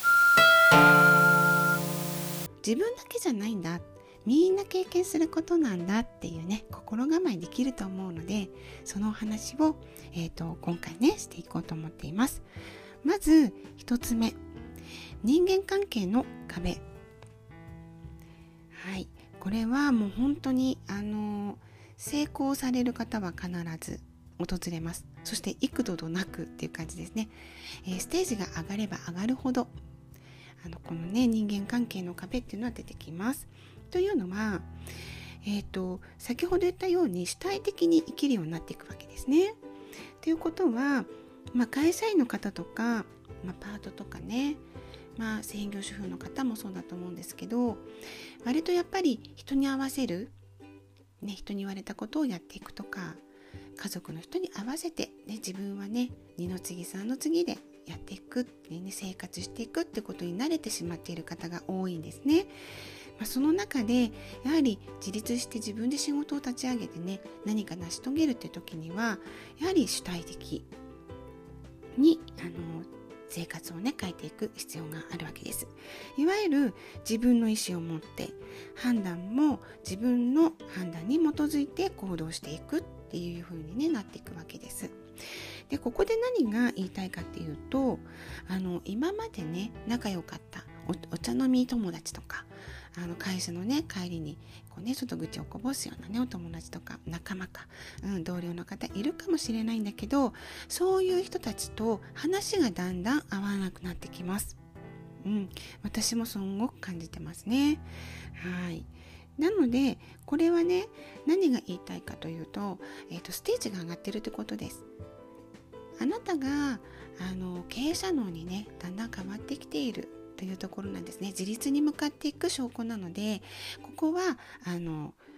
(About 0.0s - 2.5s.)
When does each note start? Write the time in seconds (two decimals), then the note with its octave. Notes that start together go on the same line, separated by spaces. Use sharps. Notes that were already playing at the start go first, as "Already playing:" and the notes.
0.04 F6
0.37 E5
0.71 D3 F3